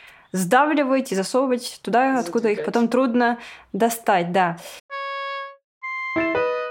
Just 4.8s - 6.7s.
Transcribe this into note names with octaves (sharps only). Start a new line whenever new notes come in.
C#5
C6
E4 A6 E7
B4 D#5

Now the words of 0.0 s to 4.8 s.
сдавливать и засовывать туда, Затекать. откуда их потом трудно достать, да.